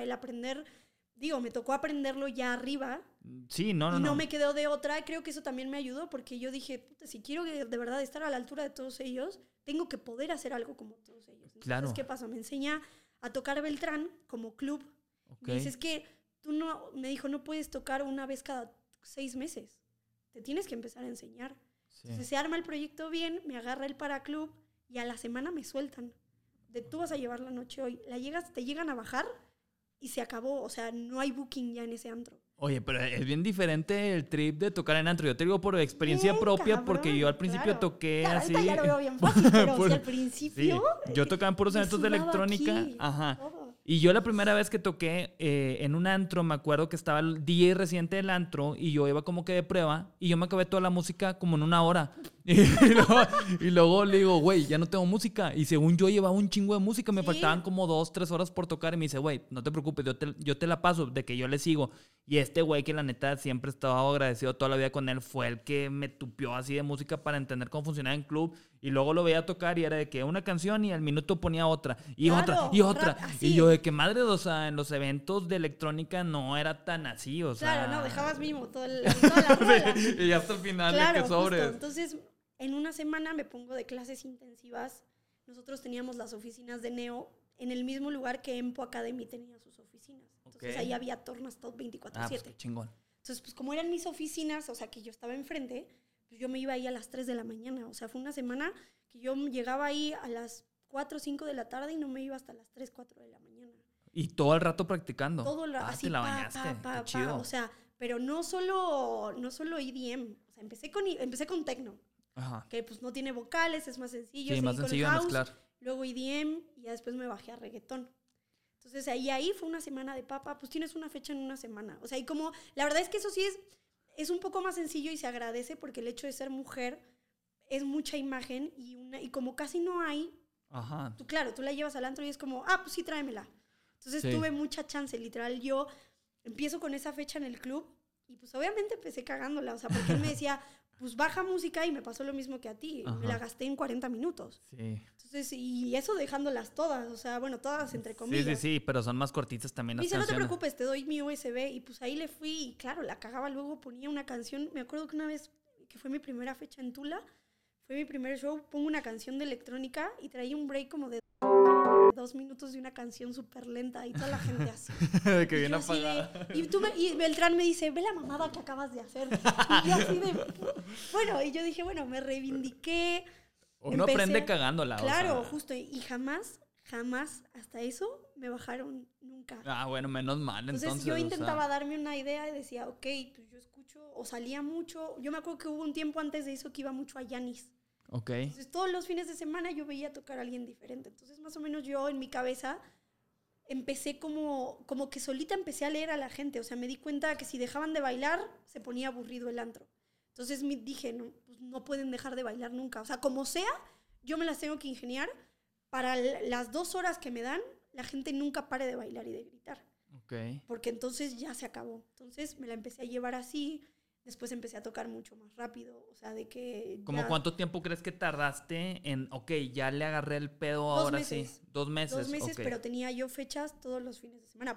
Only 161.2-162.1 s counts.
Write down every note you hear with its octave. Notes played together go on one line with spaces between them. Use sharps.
G3 C4
F#4 C#5
G3 B3 A4